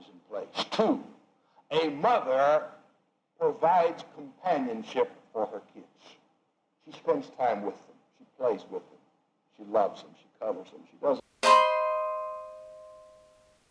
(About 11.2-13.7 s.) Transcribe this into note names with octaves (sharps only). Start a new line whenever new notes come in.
C5 D#5 B5 C6